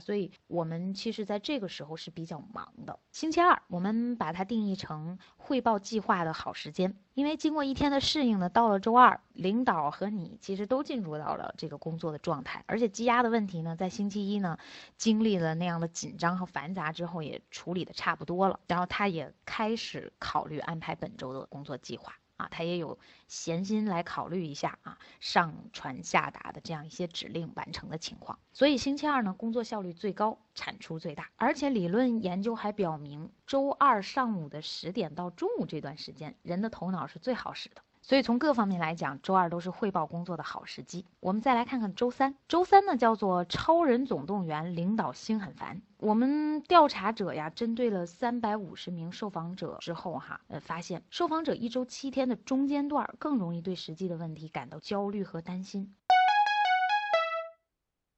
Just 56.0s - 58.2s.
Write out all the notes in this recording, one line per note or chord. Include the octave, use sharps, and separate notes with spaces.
F#5
G#5
G#5
F#5
G#5
E5